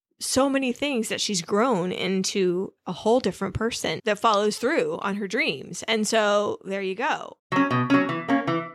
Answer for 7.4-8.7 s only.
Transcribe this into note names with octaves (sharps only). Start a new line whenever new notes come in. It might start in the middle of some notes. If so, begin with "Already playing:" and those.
F#3 C#4
B2
F#3 C#4
E3
A#3 C#4
E3